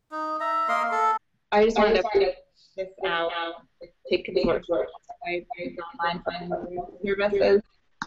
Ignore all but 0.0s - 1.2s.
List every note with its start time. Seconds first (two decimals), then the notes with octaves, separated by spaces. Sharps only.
0.11 D#4
0.40 E5 A#5
0.68 A#3 A#4 D#5 C6
0.92 A4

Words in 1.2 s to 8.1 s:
I just wanted to put this out. Take control. I, I don't mind finding your services.